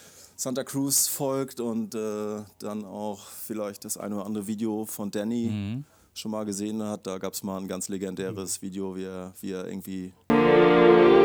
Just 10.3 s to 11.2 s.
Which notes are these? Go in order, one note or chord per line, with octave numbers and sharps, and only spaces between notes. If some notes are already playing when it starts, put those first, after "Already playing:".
Already playing: D3 F3 A#3
F4
G4